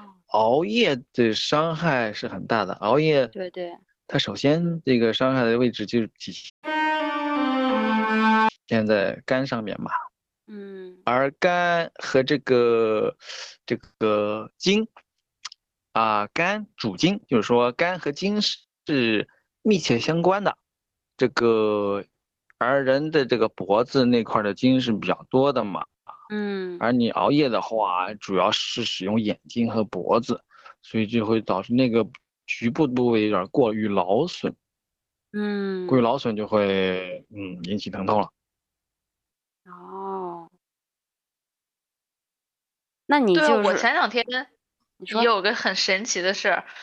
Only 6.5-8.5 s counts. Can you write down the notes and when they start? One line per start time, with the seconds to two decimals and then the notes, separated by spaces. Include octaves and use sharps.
6.65 D#4
7.00 D4
7.36 C4
7.71 A3
8.06 A3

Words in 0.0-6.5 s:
熬夜的伤害是很大的。熬夜，对对，它首先这个伤害的位置就体